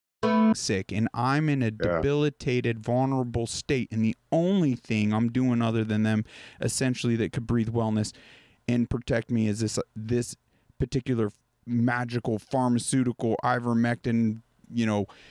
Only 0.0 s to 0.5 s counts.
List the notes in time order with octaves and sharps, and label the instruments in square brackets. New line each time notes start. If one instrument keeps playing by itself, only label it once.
[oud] A3 B3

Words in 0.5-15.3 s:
sick, and I'm in a debilitated, vulnerable state. And the only thing I'm doing other than them essentially that could breathe wellness and protect me is this this particular magical pharmaceutical ivermectin, you know,